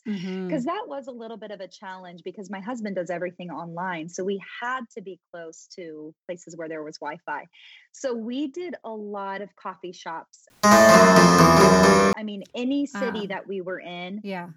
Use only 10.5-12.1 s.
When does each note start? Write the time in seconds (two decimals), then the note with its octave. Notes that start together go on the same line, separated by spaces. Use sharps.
10.64 G#3
10.72 A2 A3
10.89 F3
10.94 F#2 F#3
11.16 F2 F3
11.39 E2 E3
11.57 G3
11.60 F#2 F#3
11.83 G2 G3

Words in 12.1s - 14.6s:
I mean any city Ah. that we were in Yeah.